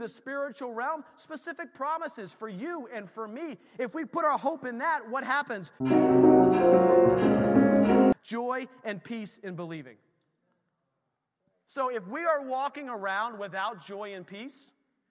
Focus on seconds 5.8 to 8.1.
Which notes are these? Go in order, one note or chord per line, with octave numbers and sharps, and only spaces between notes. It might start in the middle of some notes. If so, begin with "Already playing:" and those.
Already playing: C3
F#3 A#3 D#4 F#4
C3
F#3 A#3 D#4 F#4
F#3
A#3 F4 C5
F#3
A#3 F4 C5
A#2
G#3 C#4
A#2
G#3 C#4
G#3
C4 F#4 A#4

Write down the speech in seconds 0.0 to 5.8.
the spiritual realm, specific promises for you and for me. If we put our hope in that, what happens?